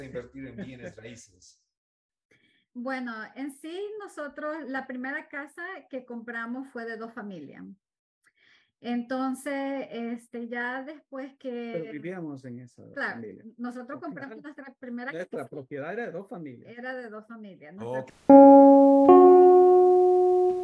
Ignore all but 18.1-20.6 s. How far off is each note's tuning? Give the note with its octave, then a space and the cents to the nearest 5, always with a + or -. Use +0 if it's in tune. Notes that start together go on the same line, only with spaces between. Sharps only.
C#4 -5
F#4 -30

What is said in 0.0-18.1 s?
invertir en bienes raíces? Bueno, en sí nosotros, la primera casa que compramos fue de dos familias. Entonces, este, ya después que... Pero vivíamos en esa claro, familia. Nosotros compramos nuestra primera Nuestra casa. propiedad era de dos familias. Era de dos familias. Ok,